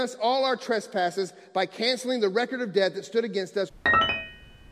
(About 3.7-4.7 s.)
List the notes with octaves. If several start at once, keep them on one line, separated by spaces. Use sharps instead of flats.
A#6
E6
F#7
D#7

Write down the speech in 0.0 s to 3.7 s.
us all our trespasses by canceling the record of debt that stood against us